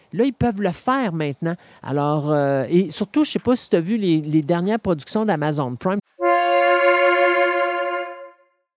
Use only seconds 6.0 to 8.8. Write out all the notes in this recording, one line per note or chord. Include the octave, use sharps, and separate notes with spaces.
F4 C#5